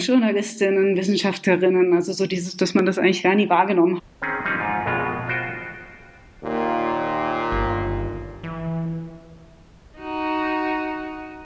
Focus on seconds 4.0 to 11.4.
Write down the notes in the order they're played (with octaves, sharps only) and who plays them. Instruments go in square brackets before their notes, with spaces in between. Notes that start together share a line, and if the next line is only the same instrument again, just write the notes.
[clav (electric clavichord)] D#3 C4 C#4 G#4
F3 G3 C4 C#4 D#4
G#2 F4
A#1 F2 B2 G#3 F4
B2
F4 F#4 C5 G5
[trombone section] D#2 A#2
[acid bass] G1
E3
[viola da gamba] D#4 F#4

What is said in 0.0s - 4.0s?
Journalistinnen, Wissenschaftlerinnen. Also so dieses, dass man das eigentlich gar nie wahrgenommen